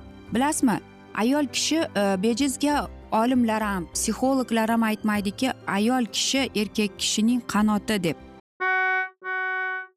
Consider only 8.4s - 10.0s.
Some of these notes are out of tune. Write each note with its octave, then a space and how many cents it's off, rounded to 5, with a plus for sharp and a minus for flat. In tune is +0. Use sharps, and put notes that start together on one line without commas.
F#4 +20
F#4 +15